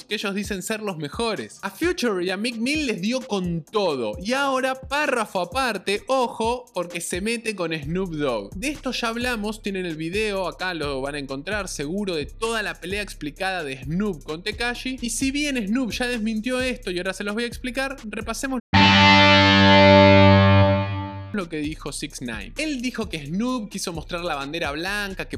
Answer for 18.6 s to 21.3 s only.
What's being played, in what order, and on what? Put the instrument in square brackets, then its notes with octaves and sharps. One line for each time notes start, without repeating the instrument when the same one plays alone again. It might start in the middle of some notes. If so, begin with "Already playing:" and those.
[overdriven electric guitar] G2 D4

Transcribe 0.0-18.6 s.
Que ellos dicen ser los mejores. A Future y a Mick Mill les dio con todo. Y ahora, párrafo aparte, ojo, porque se mete con Snoop Dogg. De esto ya hablamos, tienen el video, acá lo van a encontrar seguro, de toda la pelea explicada de Snoop con Tekashi. Y si bien Snoop ya desmintió esto y ahora se los voy a explicar, repasemos